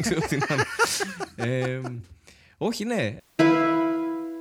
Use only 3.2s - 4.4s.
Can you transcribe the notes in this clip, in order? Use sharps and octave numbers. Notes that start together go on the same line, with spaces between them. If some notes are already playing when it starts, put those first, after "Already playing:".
E4 B4 F5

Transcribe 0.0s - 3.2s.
ξέρω τι να είναι. ε, όχι, ναι.